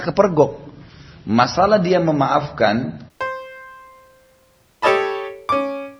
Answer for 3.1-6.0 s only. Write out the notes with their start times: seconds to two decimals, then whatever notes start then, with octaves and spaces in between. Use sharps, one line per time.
3.21 C5
4.82 G4 A4 C#5 D#5 A5 B5
5.49 C#4 D6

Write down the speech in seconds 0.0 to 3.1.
kepergok. Masalah dia memaafkan